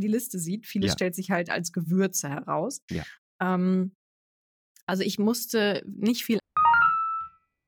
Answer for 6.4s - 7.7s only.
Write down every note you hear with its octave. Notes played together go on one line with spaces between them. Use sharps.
D#6
A#5
F6
E6